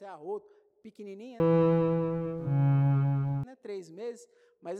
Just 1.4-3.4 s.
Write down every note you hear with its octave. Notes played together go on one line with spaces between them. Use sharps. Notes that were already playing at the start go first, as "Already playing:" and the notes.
Already playing: E3
C#3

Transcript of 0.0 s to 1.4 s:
ser arroto, pequenininha,